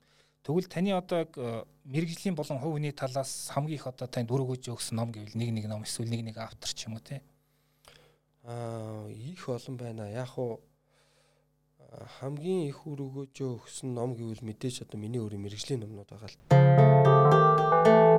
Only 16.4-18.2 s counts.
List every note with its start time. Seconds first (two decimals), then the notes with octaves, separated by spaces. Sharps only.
16.51 C#3 F3
16.78 C#3 A3
17.05 C#3 G4
17.25 D3
17.31 D#3 G4
17.58 G4
17.72 E3
17.85 A3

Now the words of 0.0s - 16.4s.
Тэгвэл таны одоо яг мэрэгжлийн болон хувь хүний талаас хамгийн их одоо танд дүр өгөөж өгсөн ном гэвэл нэг нэг ном эсвэл нэг нэг автор ч юм уу те. Аа их олон байна. Яг уу хамгийн их үр өгөөж өгсөн ном гэвэл мэдээж одоо миний өөрийн мэрэгжлийн номнууд байгаа л